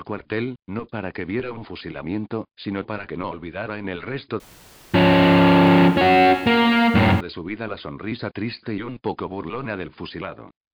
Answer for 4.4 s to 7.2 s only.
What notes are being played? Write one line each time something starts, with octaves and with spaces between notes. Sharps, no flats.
F3 C#4
C#4 F#4
A#3
F#2 A2